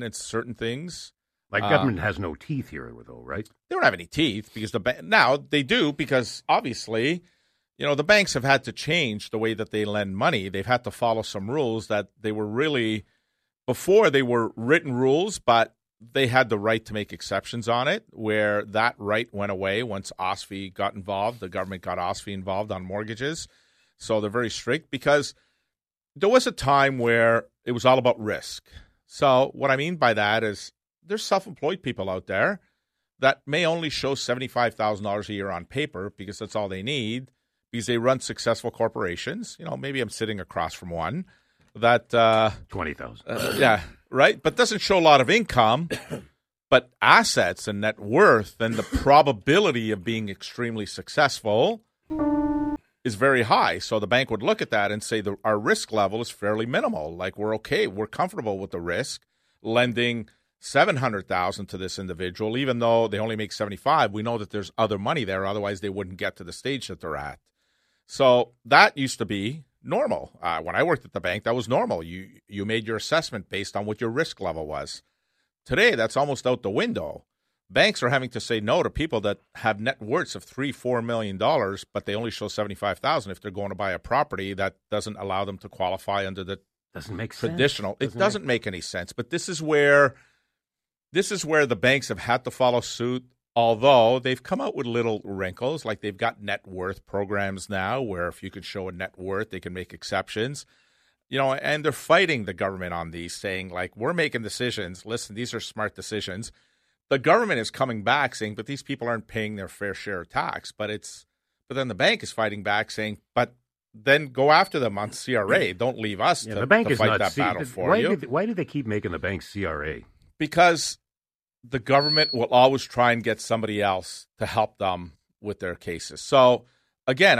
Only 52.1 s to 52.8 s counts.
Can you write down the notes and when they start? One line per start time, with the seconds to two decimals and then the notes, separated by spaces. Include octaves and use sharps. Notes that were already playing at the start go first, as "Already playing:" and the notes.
Already playing: D#4
52.19 D4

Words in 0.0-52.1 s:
in certain things. Like Uh, government has no teeth here, though, right? They don't have any teeth because the ba- now they do because obviously, you know, the banks have had to change the way that they lend money. They've had to follow some rules that they were really before they were written rules, but they had the right to make exceptions on it. Where that right went away once OSFI got involved, the government got OSFI involved on mortgages, so they're very strict because there was a time where it was all about risk. So what I mean by that is there's self-employed people out there that may only show $75,000 a year on paper because that's all they need because they run successful corporations. You know, maybe I'm sitting across from one that, uh, 20,000. uh, yeah, right, but doesn't show a lot of income, but assets and net worth and the probability of being extremely successful